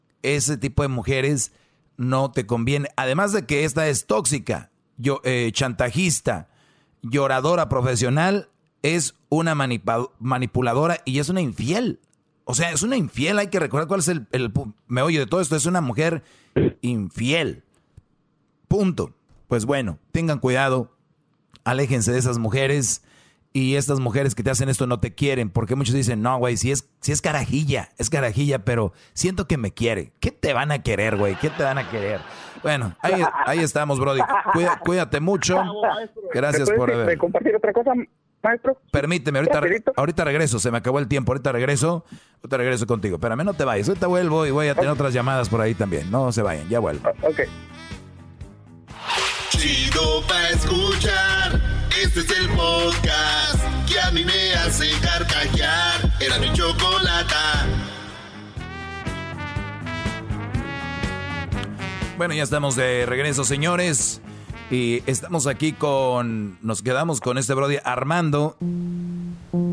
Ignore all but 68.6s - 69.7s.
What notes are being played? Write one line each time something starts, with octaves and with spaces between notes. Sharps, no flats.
F3
F3